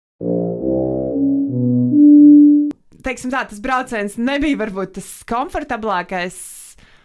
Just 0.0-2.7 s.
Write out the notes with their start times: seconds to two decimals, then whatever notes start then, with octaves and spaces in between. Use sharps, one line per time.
0.21 A#1
0.60 C2
1.12 C#4
1.48 B2
1.92 D4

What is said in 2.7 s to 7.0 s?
teiksim tā, tas brauciens nebija varbūt tas komfortablākais.